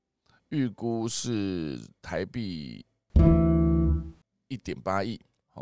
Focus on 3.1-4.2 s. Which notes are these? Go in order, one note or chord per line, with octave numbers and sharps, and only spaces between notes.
D2 E3